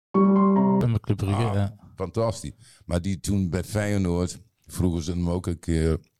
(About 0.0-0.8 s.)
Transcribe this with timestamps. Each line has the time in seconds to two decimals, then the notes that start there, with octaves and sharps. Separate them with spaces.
0.14 G3 C#6
0.36 C6
0.56 C3 A#5